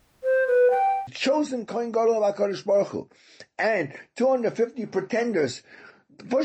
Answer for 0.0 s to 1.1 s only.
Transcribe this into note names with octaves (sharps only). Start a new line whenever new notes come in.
C5
B4
G5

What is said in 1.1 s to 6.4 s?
chosen Kohen Gadol of HaKadosh Baruch Hu, and 250 pretenders, for